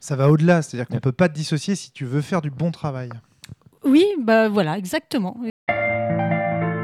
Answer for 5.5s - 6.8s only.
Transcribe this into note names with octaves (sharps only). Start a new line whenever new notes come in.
A2 D5 F5
A2
E3
G5
E3 D5 F5
A2
F4 A4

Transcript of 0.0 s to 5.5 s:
Ça va au-delà, c'est-à-dire qu'on peut pas te dissocier si tu veux faire du bon travail. Oui, bah voilà, exactement.